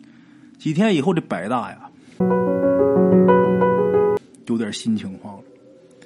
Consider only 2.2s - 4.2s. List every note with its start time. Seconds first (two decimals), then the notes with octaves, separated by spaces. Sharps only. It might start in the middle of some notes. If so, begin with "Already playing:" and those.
Already playing: F#3 B4
2.30 B4
2.47 C#4
2.63 C#4
2.79 G#4
2.96 F#3
3.12 F#3
3.28 B4
3.45 F#3
3.61 B4
3.78 G#4
3.94 G#4